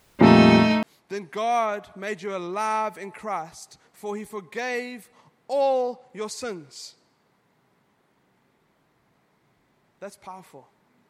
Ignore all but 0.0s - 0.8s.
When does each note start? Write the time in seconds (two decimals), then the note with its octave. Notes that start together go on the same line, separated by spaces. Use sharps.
0.21 F2 A#2 G3 A3 D#4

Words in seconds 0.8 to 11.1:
then God made you alive in Christ, for he forgave all your sins. That's powerful.